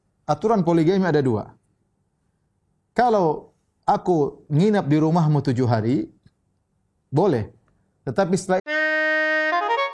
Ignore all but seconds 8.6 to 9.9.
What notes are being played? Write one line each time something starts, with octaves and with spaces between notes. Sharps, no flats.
D#4
F4
G#4
A#4
C#5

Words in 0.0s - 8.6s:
aturan poligami ada dua. Kalau aku nginap di rumahmu tujuh hari, boleh. Tetapi setelah